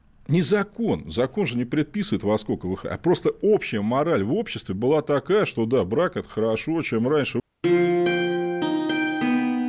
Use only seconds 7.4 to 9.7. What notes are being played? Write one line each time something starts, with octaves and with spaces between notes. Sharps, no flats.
F3
G5
D#4
G5
B3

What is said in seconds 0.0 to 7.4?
Не закон. Закон же не предписывает, во сколько выходить. А просто общая мораль в обществе была такая, что да, брак это хорошо, чем раньше